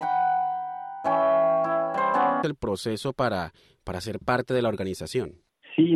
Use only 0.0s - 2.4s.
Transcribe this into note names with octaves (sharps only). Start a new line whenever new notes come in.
F#5 G5 A#5 B5
E3 C#4 G5
E4
G3 C5
B3 C#4 D5 F5